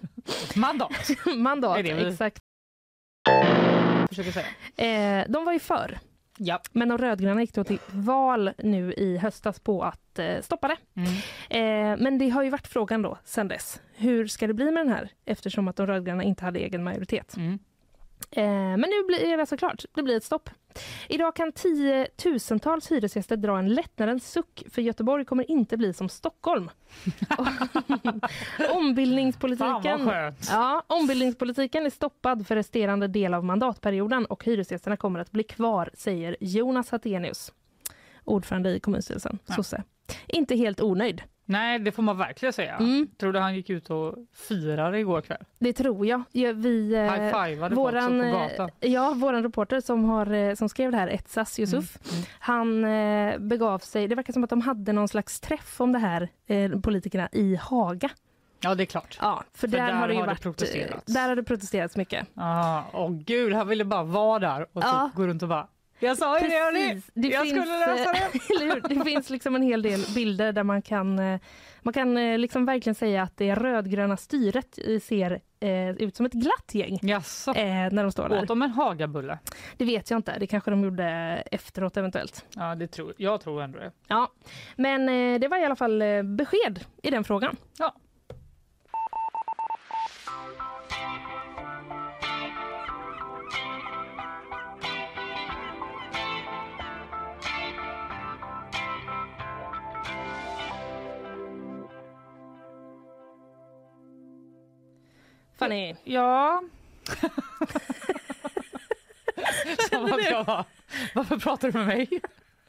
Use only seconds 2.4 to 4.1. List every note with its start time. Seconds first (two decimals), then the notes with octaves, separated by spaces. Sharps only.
3.27 C2 A5
3.43 B2 F3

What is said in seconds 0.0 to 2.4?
Mandat Mandat, det vi exakt.